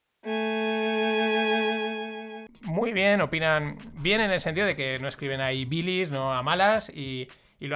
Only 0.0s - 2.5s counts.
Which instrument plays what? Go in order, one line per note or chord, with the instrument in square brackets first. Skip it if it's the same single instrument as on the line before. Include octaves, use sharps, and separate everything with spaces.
[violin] A3 G#5